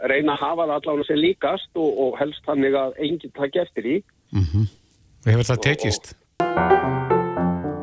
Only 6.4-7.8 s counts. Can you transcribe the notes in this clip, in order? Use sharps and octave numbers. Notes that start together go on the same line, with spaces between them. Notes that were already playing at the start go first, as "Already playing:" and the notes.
Already playing: E3 F4
E2
G4
C3
F3 A4
F2
D3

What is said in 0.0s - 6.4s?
reyna að hafa það allavega sem líkast og, og helst þannig að enginn takk eftir í. hefur það tekist?